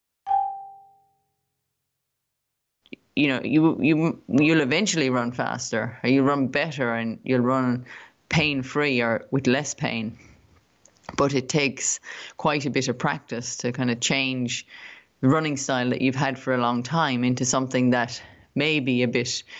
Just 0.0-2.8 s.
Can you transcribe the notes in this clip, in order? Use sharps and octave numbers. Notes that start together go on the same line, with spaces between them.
G5 G#5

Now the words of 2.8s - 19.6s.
you know you you you'll eventually run faster or you'll run better and you'll run pain free or with less pain but it takes quite a bit of practice to kind of change the running style that you've had for a long time into something that may be a bit